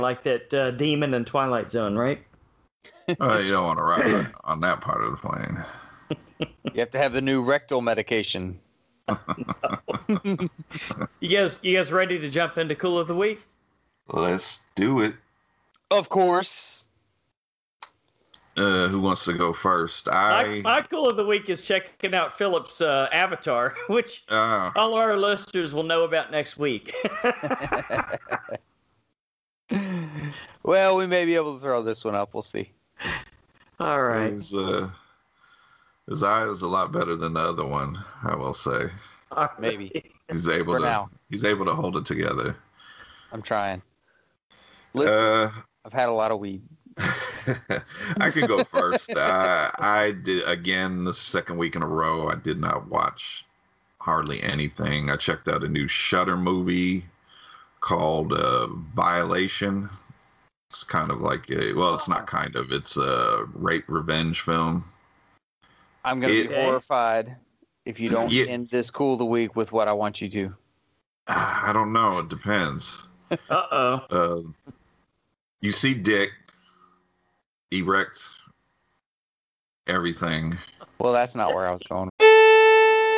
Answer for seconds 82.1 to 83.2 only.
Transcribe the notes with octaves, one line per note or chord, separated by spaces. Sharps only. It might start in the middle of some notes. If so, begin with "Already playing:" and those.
A4